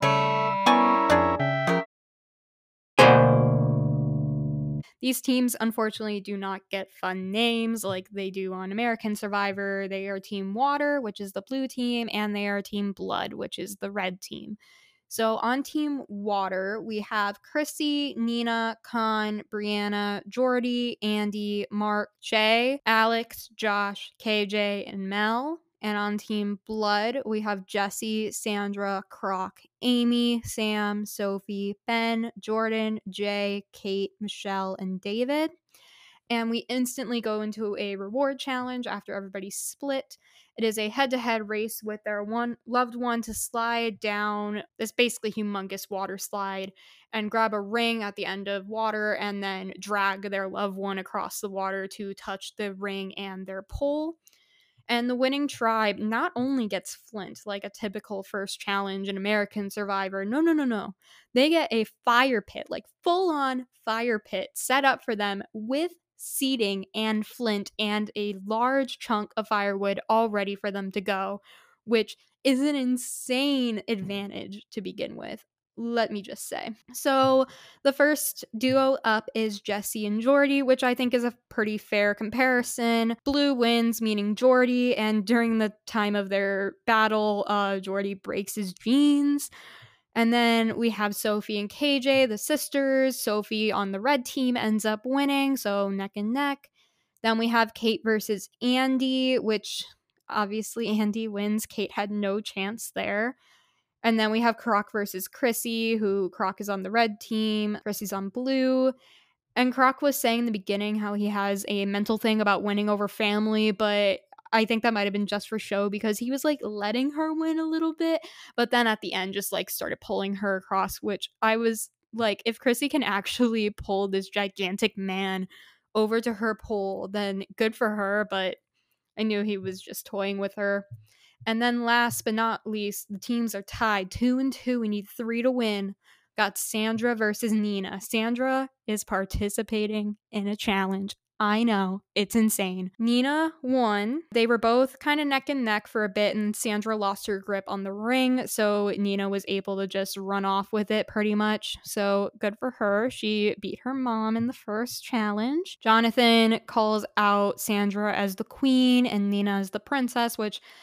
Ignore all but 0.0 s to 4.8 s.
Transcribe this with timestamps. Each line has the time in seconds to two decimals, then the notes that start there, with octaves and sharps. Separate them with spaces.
0.02 C#3 G3 A3 C#5 E5
0.66 B3 C#4 E4 A#4 D5 G#5 C#6
1.10 F2 D4 G#4
1.40 C#3 E5 G5
1.67 C#3 F3 A#4
2.99 D2 B2 A#3 C5 G#5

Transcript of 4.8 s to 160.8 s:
These teams, unfortunately, do not get fun names like they do on American Survivor. They are Team Water, which is the blue team, and they are Team Blood, which is the red team. So on Team Water, we have Chrissy, Nina, Khanh, Brianna, Jordy, Andy, Mark, Shay, Alex, Josh, KJ, and Mel. And on Team Blood, we have Jesse, Sandra, Croc, Amy, Sam, Sophie, Ben, Jordan, Jay, Kate, Michelle, and David and we instantly go into a reward challenge after everybody's split. It is a head to head race with their one loved one to slide down this basically humongous water slide and grab a ring at the end of water and then drag their loved one across the water to touch the ring and their pole. And the winning tribe not only gets Flint, like a typical first challenge in American Survivor, no, no, no, no. They get a fire pit, like full on fire pit set up for them with seating and flint and a large chunk of firewood all ready for them to go, which is an insane advantage to begin with. Let me just say. So, the first duo up is Jesse and Jordy, which I think is a pretty fair comparison. Blue wins, meaning Jordy, and during the time of their battle, uh, Jordy breaks his jeans. And then we have Sophie and KJ, the sisters. Sophie on the red team ends up winning, so neck and neck. Then we have Kate versus Andy, which obviously Andy wins. Kate had no chance there. And then we have Croc versus Chrissy, who Croc is on the red team, Chrissy's on blue. And Croc was saying in the beginning how he has a mental thing about winning over family, but I think that might have been just for show because he was like letting her win a little bit, but then at the end just like started pulling her across, which I was like, if Chrissy can actually pull this gigantic man over to her pole, then good for her, but I knew he was just toying with her. And then last but not least, the teams are tied two and two. We need three to win. Got Sandra versus Nina. Sandra is participating in a challenge I know. It's insane. Nina won. They were both kind of neck and neck for a bit, and Sandra lost her grip on the ring. So Nina was able to just run off with it pretty much. So good for her. She beat her mom in the first challenge. Jonathan calls out Sandra as the queen and Nina as the princess, which